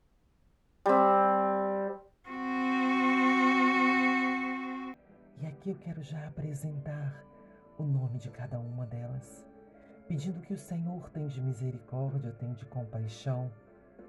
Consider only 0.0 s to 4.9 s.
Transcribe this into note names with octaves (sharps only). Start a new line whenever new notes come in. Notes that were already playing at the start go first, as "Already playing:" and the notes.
G3 C4
C4 F#4